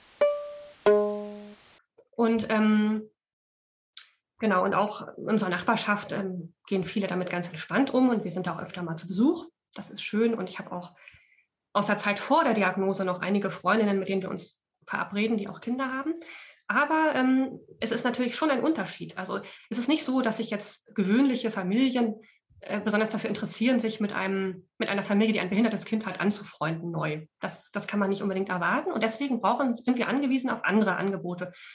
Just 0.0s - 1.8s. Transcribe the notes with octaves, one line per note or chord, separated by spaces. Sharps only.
D5
G#3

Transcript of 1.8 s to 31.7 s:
Und ähm, genau, und auch in unserer Nachbarschaft ähm, gehen viele damit ganz entspannt um und wir sind da auch öfter mal zu Besuch. Das ist schön. Und ich habe auch aus der Zeit vor der Diagnose noch einige Freundinnen, mit denen wir uns verabreden, die auch Kinder haben. Aber ähm, es ist natürlich schon ein Unterschied. Also es ist nicht so, dass sich jetzt gewöhnliche Familien äh, besonders dafür interessieren, sich mit einem mit einer Familie, die ein behindertes Kind hat, anzufreunden neu. Das, das kann man nicht unbedingt erwarten. Und deswegen brauchen, sind wir angewiesen auf andere Angebote.